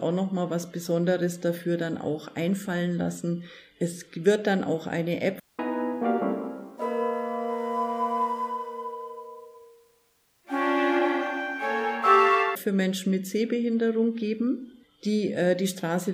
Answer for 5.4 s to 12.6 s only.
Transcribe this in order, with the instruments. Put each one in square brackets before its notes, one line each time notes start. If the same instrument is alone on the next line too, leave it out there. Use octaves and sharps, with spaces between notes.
[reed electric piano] B3 D#4 E4 B4 G#5 A#5
A#3 F#4 G4 D5 F5
G3 A3 C4 C#4 E4 G4
[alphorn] A#3 [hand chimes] A#4 B4 D#5 [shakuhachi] B5
[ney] C#4 [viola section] D4 F4 [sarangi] G5
[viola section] A#3 A4 C#5 [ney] G#5
[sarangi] G4 [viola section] A4 F5 A5 [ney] C#6 [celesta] E6